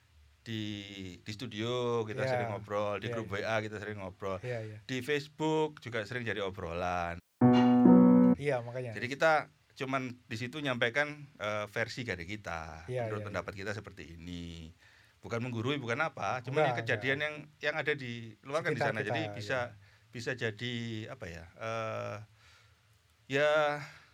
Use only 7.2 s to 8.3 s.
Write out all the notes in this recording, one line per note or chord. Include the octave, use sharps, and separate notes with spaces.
B2
F#3 B3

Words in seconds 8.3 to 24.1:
iya makanya. Jadi kita cuman di situ nyampaikan eh, versi dari kita, Iya, menurut iya, pendapat kita seperti ini. Bukan menggurui, bukan apa, cuman yang kejadian yang yang ada di luar kan di sana. kita, Jadi bisa bisa jadi apa ya? eh ya